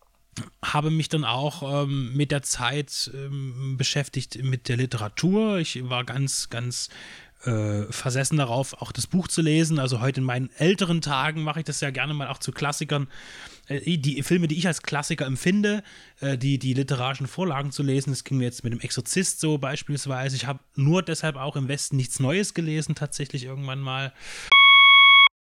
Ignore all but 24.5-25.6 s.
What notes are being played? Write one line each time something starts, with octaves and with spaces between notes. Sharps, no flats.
C#6